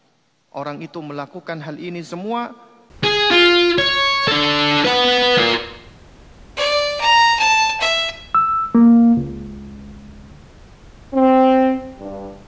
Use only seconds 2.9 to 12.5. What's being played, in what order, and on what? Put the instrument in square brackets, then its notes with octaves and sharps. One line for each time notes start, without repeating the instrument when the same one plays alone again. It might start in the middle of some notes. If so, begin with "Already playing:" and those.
[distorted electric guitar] G#4
F4
C#5
D4 A4
B4 F#5
F4 A#4
[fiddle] D5
A#5
A5
E5
[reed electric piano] E6
A#3
C#2
[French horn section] C4
G2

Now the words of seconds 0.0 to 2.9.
orang itu melakukan hal ini semua,